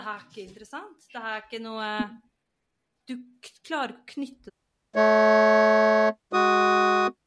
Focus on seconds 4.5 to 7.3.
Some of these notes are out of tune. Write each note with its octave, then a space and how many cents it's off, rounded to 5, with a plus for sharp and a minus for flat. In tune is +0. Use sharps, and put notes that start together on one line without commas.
A3 -25 C#5 +0
G#3 +0 F#4 +0 D#6 +0